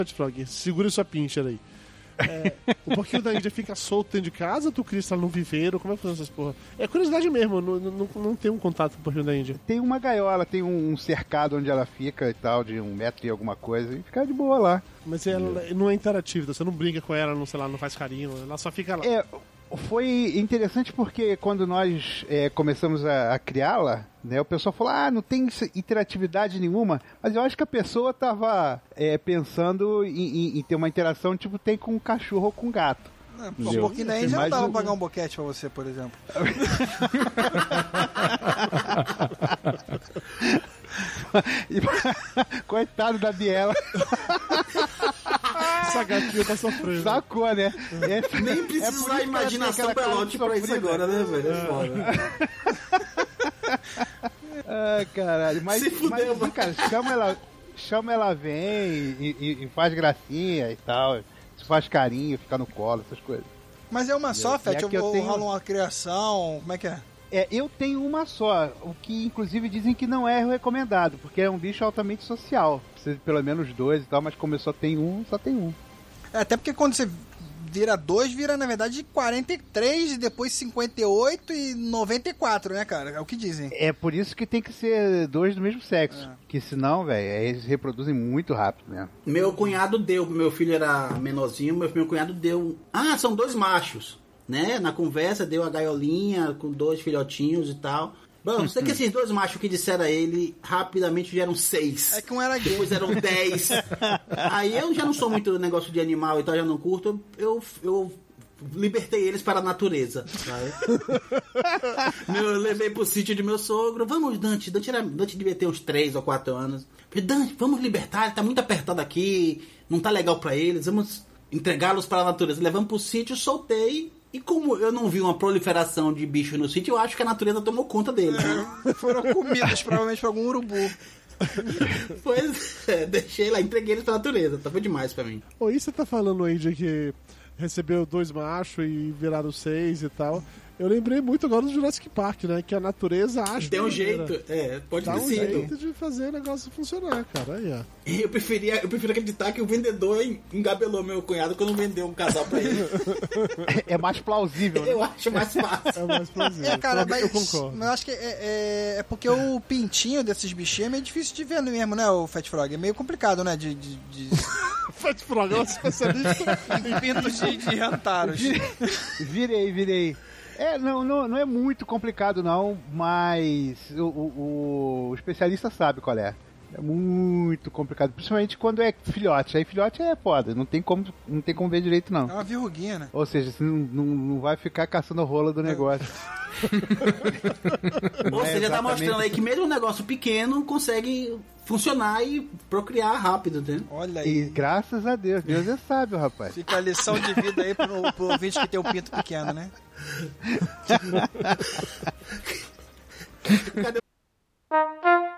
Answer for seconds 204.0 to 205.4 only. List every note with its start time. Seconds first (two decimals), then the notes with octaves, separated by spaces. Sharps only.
204.72 D#4
205.05 F4